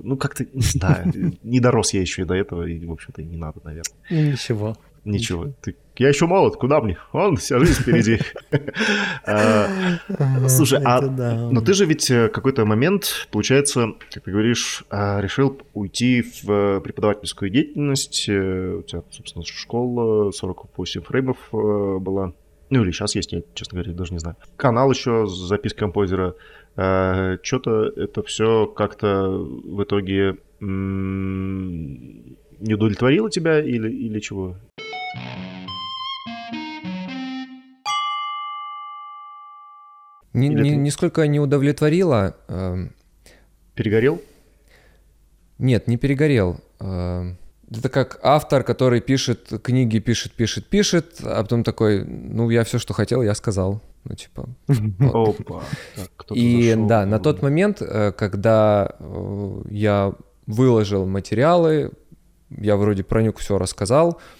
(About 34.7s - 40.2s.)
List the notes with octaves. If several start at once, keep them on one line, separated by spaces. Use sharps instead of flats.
A4
F#5
B1
F#2
C6
A#3
D#4
F#3
C4
G#5 D6 C7 F#7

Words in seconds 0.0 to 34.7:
Ну, как-то, не знаю, не дорос я еще и до этого, и, в общем-то, не надо, наверное. Ничего. Ничего. Ты, я еще молод, куда мне? Он, вся жизнь впереди. А, слушай, а но ты же ведь э, какой-то момент, получается, как ты говоришь, а, решил уйти в э, преподавательскую деятельность. Э, у тебя, собственно, школа 48 фреймов была. Ну или сейчас есть, я, честно говоря, даже не знаю. Канал еще с запиской композера. Что-то это все как-то в итоге не удовлетворило тебя или, или чего?